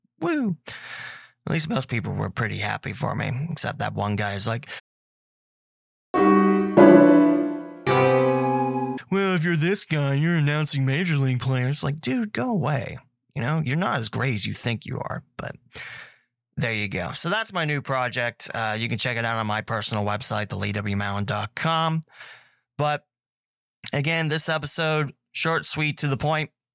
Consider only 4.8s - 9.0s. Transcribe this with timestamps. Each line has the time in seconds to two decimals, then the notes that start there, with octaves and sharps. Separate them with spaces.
6.14 G3 D#4 F#4
6.77 F3 D4 E4 B4 C#5 B5
7.87 C3 B3 C4 G4 G#5